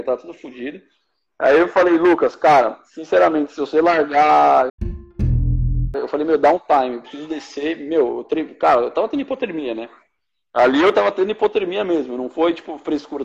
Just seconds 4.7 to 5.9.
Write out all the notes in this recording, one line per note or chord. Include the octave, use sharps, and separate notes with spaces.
F4
E1 A#1